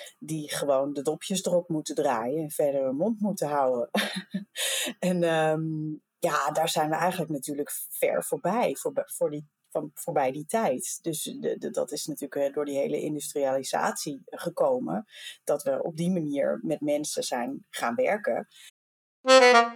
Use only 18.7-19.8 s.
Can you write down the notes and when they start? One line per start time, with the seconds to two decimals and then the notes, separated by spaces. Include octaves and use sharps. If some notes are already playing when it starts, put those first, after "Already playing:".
19.27 C4
19.40 B3
19.54 A#3